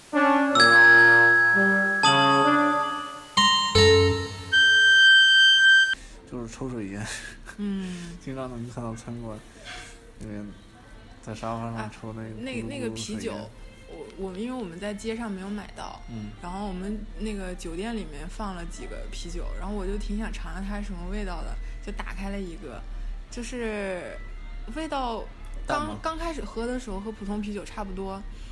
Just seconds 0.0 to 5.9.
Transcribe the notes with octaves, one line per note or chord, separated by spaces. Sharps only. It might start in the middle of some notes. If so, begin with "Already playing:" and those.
C#4 D4
A#2 E6 G#6
G3
C#3 A5 D#6 F#7
D4
A#5 C6
F#2 A4 A#5
G6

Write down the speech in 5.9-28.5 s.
就是抽水烟，嗯， 经常能看到餐馆那边在沙发上啊抽那个、那个那个啤酒，我我们因为我们在街上没有买到，嗯。然后我们那个酒店里面放了几个啤酒，然后我就挺想尝尝它是什么味道的，就打开了一个，就是味道刚刚开始喝的时候和普通啤酒差不多，